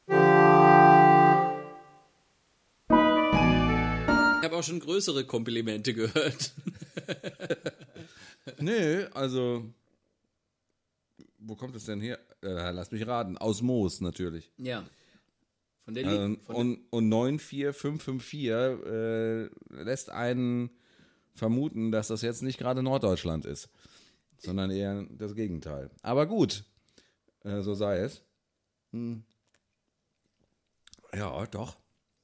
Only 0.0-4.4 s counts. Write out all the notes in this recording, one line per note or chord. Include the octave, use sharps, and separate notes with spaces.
D3 F3 G4
A#3 D#4 B4 B5
D5
A1 B2 E3 G#3 G#5 D#7
A4
A#3 D4 D5 A#5 F6